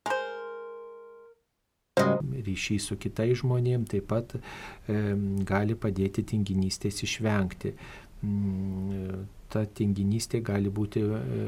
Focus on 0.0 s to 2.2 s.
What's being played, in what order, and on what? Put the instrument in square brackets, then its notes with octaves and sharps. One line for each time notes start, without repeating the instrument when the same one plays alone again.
[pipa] G#3 C5 [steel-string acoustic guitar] A#4
[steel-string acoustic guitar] G#2 G#3 [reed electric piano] C#3 G3 F#4 [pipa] A#3 [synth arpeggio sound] C5 D#5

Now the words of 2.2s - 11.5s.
ryšys su kitais žmonėmis taip pat e, gali padėti tinginystės išvengti. Mm, ta tinginystė gali būti e,